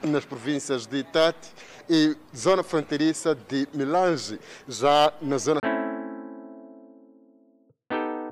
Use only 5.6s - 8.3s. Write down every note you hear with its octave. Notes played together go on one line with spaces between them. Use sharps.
A3 C4 C#4 E4
B3 D#4 G4 A4 G5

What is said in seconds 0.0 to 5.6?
nas províncias de Itati e zona fronteiriça de Milange, já na zona